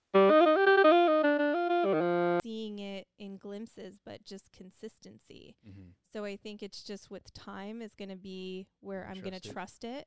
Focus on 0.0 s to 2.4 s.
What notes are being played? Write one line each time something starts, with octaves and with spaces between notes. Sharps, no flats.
G3
D#4
F4
D#4
G4
G4
G4
D#4
F4
D#4
D4
D4
F4
F4
G3
D#3
F3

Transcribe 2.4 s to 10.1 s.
seeing it in glimpses, but just consistency. Mm-hmm. So I think it's just with time is going to be where You I'm going to trust it.